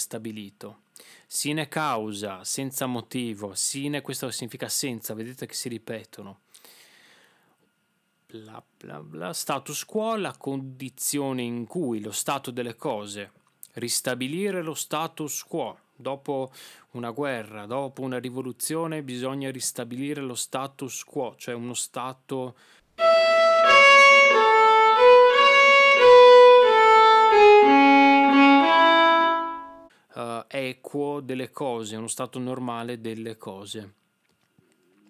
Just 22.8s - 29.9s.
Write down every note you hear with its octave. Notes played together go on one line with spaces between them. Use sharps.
E5
C#5
A4
B4
C#5
B4
A4
G#4
C#4
C#4
E4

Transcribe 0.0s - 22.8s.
stabilito. Sine causa, senza motivo. Sine, questo significa senza, vedete che si ripetono. Bla bla bla. Status quo, la condizione in cui lo stato delle cose, ristabilire lo status quo. Dopo una guerra, dopo una rivoluzione, bisogna ristabilire lo status quo, cioè uno stato